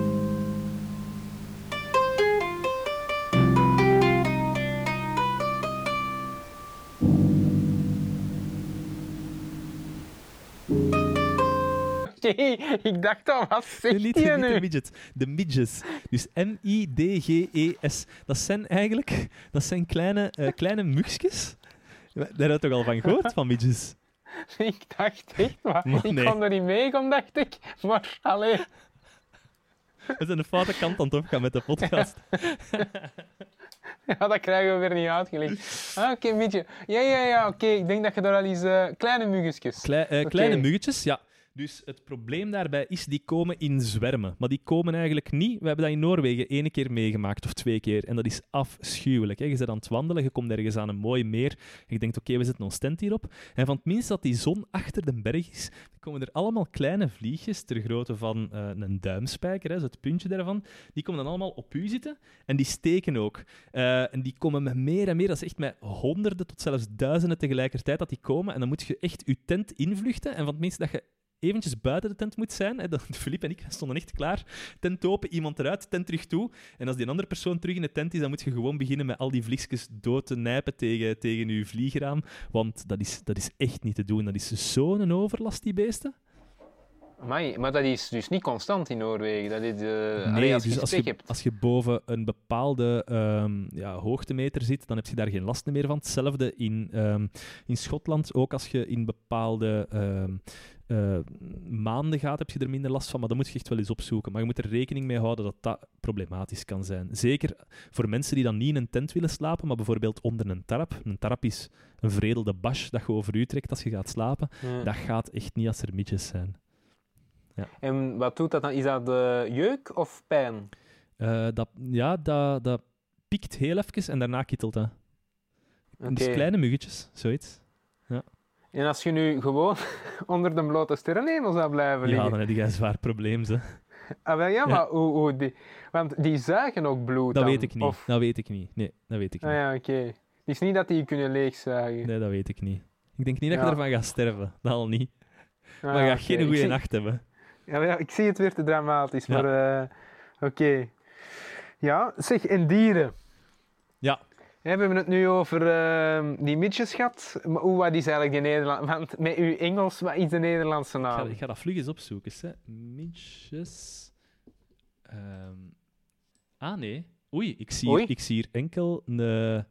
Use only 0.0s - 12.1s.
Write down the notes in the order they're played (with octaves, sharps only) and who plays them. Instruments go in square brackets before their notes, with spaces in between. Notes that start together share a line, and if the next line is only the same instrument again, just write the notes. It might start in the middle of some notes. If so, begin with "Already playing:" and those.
Already playing: [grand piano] G#1 G#2 G3 [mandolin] C5
[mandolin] D5
C5
G#4
F4
C5
D5
D5
[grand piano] C2 C3 F3 [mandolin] D5
[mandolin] B4
G4
F4
D#4
D4
D#4
B4
D5
D#5
D5
[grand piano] G#1 G2 D3 F3 B3
F2 D3 G3 D4 G#4
[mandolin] D#5
D5
C5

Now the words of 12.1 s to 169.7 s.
Oké, ik dacht al, wat zegt niet, hij niet de midgets, de midges. Dus M-I-D-G-E-S. Dat zijn eigenlijk dat zijn kleine, eh, kleine mugjes. Daar heb je toch al van gehoord, van midges? Ik dacht echt, maar Maar ik nee. kon er niet mee, om, dacht ik. Maar, allee. We zijn de foute kant aan het opgaan met de podcast. Ja, dat krijgen we weer niet uitgelegd. Ah, oké, midget. Ja, ja, ja, oké. Ik denk dat je daar al eens eh, kleine muggetjes... Klei- eh. Kleine muggetjes, ja. Dus het probleem daarbij is, die komen in zwermen. Maar die komen eigenlijk niet... We hebben dat in Noorwegen één keer meegemaakt, of twee keer. En dat is afschuwelijk. Hè. Je bent aan het wandelen, je komt ergens aan een mooi meer. En je denkt, oké, we zetten ons tent hierop. En van het minst dat die zon achter de berg is, komen er allemaal kleine vliegjes ter grootte van eh, een duimspijker, hè, zo het puntje daarvan. Die komen dan allemaal op u zitten. En die steken ook. Eh, en die komen met meer en meer. Dat is echt met honderden tot zelfs duizenden tegelijkertijd dat die komen. En dan moet je echt je tent invluchten. En van het minst dat je eventjes buiten de tent moet zijn. Philippe en ik stonden echt klaar. Tent open, iemand eruit, tent terug toe. En als die andere persoon terug in de tent is, dan moet je gewoon beginnen met al die vliegjes dood te nijpen tegen, tegen je vliegraam. Want dat is, dat is echt niet te doen. Dat is zo'n overlast, die beesten. Amai, maar dat is dus niet constant in Noorwegen. Dat is, eh allee, Nee, als je dus als je, hebt. als je boven een bepaalde ehm, ja, hoogtemeter zit, dan heb je daar geen last meer van. Hetzelfde in, ehm, in Schotland. Ook als je in bepaalde ehm, eh, maanden gaat, heb je er minder last van. Maar dat moet je echt wel eens opzoeken. Maar je moet er rekening mee houden dat dat problematisch kan zijn. Zeker voor mensen die dan niet in een tent willen slapen, maar bijvoorbeeld onder een tarp. Een tarp is een vredelde bash dat je over u trekt als je gaat slapen. Ja. Dat gaat echt niet als er midges zijn. En wat doet dat dan? Is dat de jeuk of pijn? Eh, dat, ja, dat, dat piekt heel even en daarna kittelt dat. Oké. Dus kleine muggetjes, zoiets. En als je nu gewoon onder de blote sterrenhemel zou blijven Ja, liggen? dan heb je een zwaar probleem. Ze. Ah, wel, ja, maar hoe, hoe die... Want die zuigen ook bloed Dat dan, weet ik niet. Of... Dat weet ik niet. Nee, dat weet ik Ah niet. ja, oké. Het is niet dat die je kunnen leegzuigen. Nee, dat weet ik niet. Ik denk niet dat Ja. je ervan gaat sterven. Dat al niet. Ah, Maar je gaat geen goede nacht hebben. Ja, ik zie het weer te dramatisch, Ja. maar... eh, oké. Ja, zeg, en dieren? Ja. Ja, we hebben het nu over eh, die midges gehad. Maar hoe, wat is eigenlijk die Nederland... Want met uw Engels, wat is de Nederlandse Ik ga, naam? ik ga dat vlug eens opzoeken. Hè. Midges. Ehm. Ah, nee. Oei, ik zie, Oei. ik zie hier enkel een,